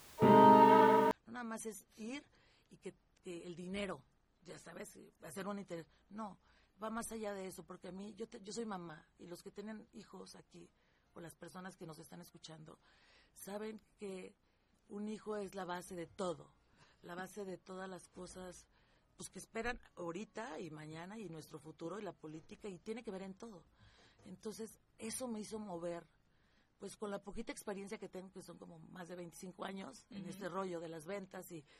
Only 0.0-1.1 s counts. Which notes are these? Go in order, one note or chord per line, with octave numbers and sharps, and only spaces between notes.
C3 G3 G#3 D#4 A4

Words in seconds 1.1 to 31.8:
No nada más es ir y que, que el dinero, ya sabes, hacer un interés. No, va más allá de eso, porque a mí, yo, te- yo soy mamá y los que tienen hijos aquí, o las personas que nos están escuchando, saben que un hijo es la base de todo, la base de todas las cosas pues que esperan ahorita y mañana y nuestro futuro y la política y tiene que ver en todo. Entonces, eso me hizo mover pues con la poquita experiencia que tengo, que son como más de 25 años en este rollo de las ventas y